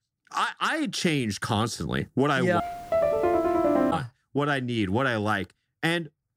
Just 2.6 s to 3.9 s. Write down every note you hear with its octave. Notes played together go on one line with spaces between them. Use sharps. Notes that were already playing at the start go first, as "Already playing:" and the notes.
Already playing: F5
E5
D5
A4
F4
E4
F4
E4
D4
C4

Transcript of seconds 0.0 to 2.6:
I I change constantly what I Yeah.